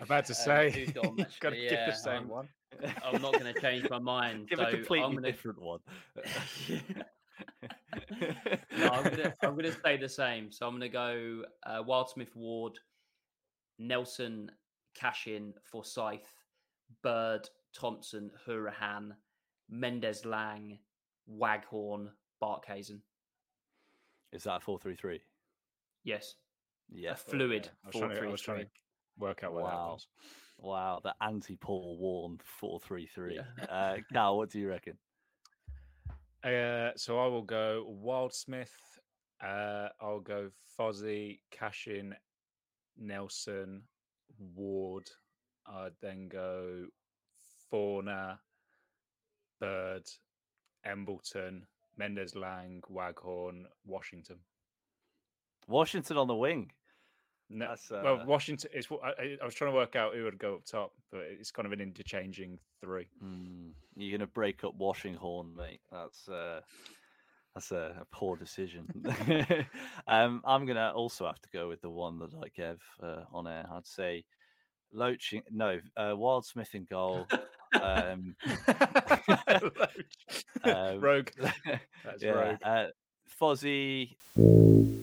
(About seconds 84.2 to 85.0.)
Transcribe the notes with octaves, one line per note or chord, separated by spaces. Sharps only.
A1